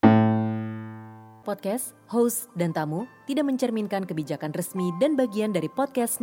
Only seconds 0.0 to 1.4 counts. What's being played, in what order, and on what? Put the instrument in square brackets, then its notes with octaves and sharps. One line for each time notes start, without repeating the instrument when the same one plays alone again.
[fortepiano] A2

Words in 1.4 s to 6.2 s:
podcast, host, dan tamu tidak mencerminkan kebijakan resmi dan bagian dari podcast